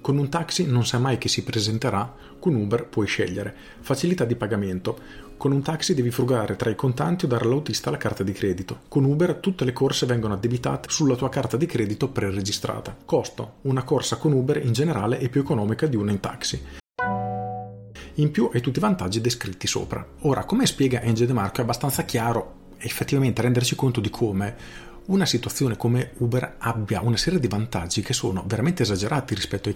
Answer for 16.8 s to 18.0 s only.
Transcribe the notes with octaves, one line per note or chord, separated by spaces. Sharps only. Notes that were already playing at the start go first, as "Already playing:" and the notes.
A1 G3 B4 F#5